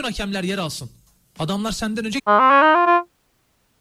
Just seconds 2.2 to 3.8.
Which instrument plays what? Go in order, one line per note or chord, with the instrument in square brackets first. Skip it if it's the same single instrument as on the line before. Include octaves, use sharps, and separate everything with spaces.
[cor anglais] G#3
C4
C#4
D#4
F4
F4